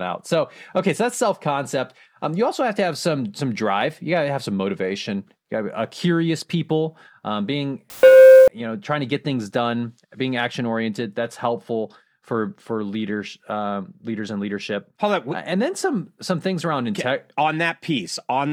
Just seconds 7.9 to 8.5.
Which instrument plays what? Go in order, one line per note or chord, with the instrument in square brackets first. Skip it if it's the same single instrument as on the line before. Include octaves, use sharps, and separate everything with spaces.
[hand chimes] C5